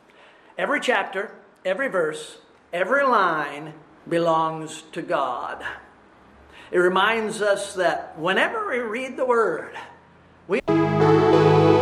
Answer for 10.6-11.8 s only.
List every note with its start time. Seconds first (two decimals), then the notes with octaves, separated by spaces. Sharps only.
10.68 G#2 D#3 E4 G#4
11.00 F#4 A4
11.33 G#4 B4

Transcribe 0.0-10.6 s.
Every chapter, every verse, every line belongs to God. It reminds us that whenever we read the Word, we